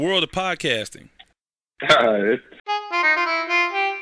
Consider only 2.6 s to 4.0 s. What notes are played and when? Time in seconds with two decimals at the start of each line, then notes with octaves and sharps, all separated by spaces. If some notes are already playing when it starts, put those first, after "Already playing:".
2.68 G#4
2.92 F4
3.03 D#4
3.17 F4
3.26 E4
3.49 F4
3.72 G4